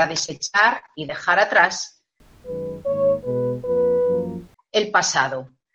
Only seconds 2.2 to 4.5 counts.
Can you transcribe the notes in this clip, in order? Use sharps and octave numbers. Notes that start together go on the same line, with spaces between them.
F#2 D#3 G#3 B4
G#2 D#3 A#3 C#5
B2 G#3 B4
F2 F3 A#3 B4
F#2 F3 A#3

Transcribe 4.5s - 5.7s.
el pasado.